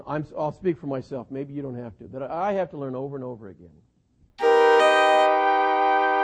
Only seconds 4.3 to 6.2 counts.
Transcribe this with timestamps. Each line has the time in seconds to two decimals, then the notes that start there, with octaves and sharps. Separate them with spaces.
4.41 D#4 G4 A#4 B4 G5
4.79 D#5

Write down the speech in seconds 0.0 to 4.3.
i will speak for myself. Maybe you don't have to. That I have to learn over and over again.